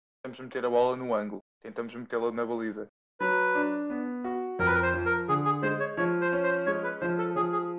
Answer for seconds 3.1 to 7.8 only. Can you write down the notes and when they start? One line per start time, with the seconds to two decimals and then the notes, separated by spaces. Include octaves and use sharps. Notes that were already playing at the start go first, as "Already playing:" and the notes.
3.20 F#3 B4
3.55 D4
3.90 B3
4.24 F#4
4.59 F2 A#4
4.67 B4
4.74 A#4
4.83 C5
4.93 F3
5.06 A#4
5.28 D3 G#4
5.45 G#4
5.63 G#3 C5
5.80 C#5
5.97 F3 C#5
6.21 C5
6.32 C#4
6.43 C5
6.66 G#3 C#5
6.83 B4
7.01 F3 C5
7.18 A4
7.36 F3 G#4
7.53 G#4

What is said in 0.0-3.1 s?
tentamos meter a bola no ângulo, tentamos metê-la na baliza.